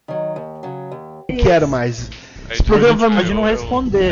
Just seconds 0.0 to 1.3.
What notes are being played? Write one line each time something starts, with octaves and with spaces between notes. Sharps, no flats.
D#3 F#3
D#2
C#3 F#3
D#2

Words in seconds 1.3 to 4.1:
Isso. quero mais. Esse Aí, programa vai pode não responder,